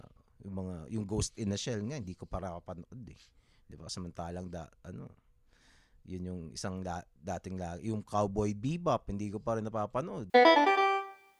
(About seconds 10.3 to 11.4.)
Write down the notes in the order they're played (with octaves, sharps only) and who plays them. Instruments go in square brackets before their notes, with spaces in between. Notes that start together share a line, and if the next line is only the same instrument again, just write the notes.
[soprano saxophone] B3
E4
D4
G4
G4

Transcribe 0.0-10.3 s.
yung mga yung Ghost in the Shell nga hindi ko para kapanood eh. 'Di ba? Samantalang da, ano yun yung isang da, dating la, yung Cowboy Bebop hindi ko pa rin napapanood.